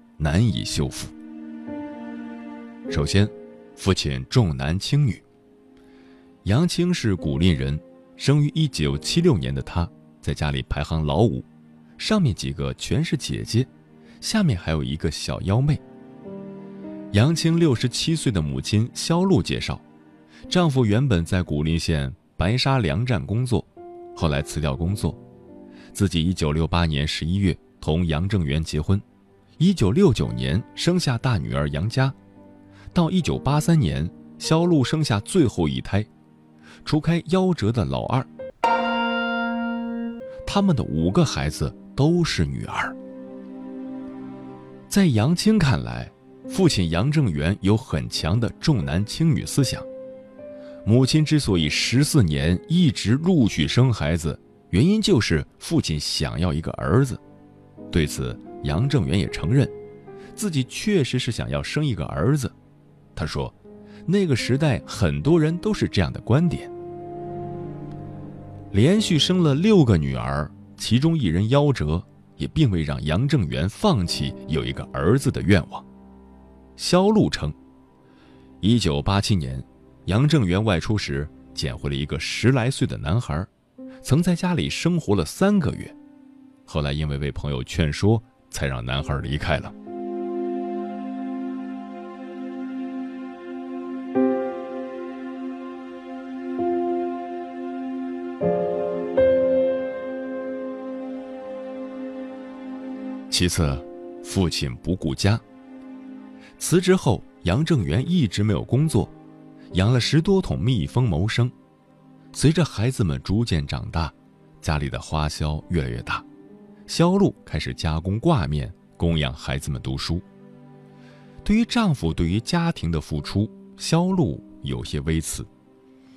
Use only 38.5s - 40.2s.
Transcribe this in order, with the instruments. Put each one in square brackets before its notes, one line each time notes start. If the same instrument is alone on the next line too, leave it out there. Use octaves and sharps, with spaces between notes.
[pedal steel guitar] A#3 A#4 [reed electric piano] C5 [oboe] F5 [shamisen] A#5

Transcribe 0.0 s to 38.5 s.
难以修复。首先，父亲重男轻女。杨青是古蔺人，生于一九七六年的他，在家里排行老五，上面几个全是姐姐，下面还有一个小幺妹。杨青六十七岁的母亲肖璐介绍。丈夫原本在古蔺县白沙粮站工作，后来辞掉工作，自己一九六八年十一月同杨正元结婚，一九六九年生下大女儿杨佳，到一九八三年，肖璐生下最后一胎，除开夭折的老二，